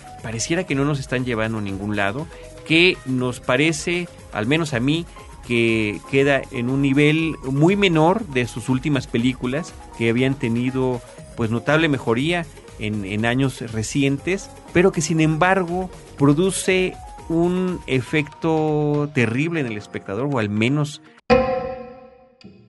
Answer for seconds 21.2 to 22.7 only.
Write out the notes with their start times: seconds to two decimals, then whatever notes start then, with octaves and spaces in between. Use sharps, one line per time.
21.30 B3 C4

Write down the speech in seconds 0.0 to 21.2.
pareciera que no nos están llevando a ningún lado, que nos parece, al menos a mí, que queda en un nivel muy menor de sus últimas películas que habían tenido pues notable mejoría en, en años recientes, pero que sin embargo produce un efecto terrible en el espectador, o al menos